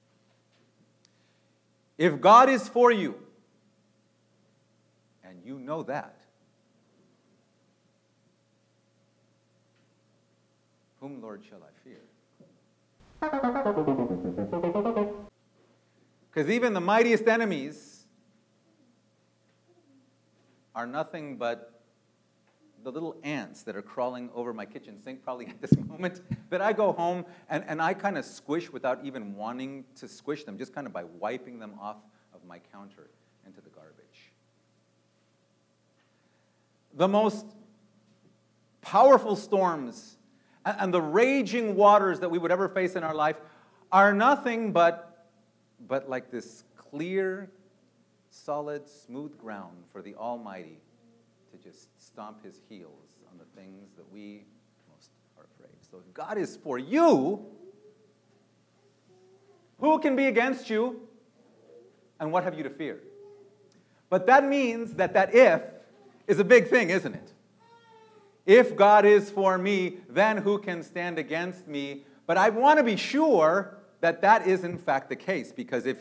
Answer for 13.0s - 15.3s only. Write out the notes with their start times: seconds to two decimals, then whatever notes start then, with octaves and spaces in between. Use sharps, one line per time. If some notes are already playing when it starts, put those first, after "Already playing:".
13.22 D#4
13.33 C#4
13.43 B3
13.55 C#4
13.65 G#3
13.76 D#3
13.87 C#3
13.98 B2
14.09 F#2
14.24 F#2
14.37 G#2
14.52 F3
14.63 F3
14.75 G#3
14.85 A#3
14.96 G#3